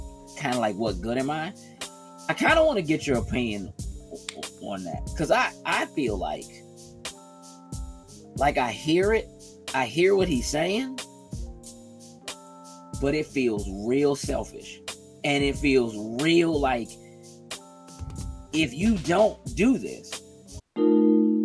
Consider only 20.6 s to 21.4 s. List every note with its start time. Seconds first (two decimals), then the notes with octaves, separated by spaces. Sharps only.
20.76 A3 D#4 F4 A#4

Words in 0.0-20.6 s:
kind of like what good am i? I kind of want to get your opinion on that. Because i i feel like like i hear it. I hear what he's saying. But it feels real selfish. And it feels real like if you don't do this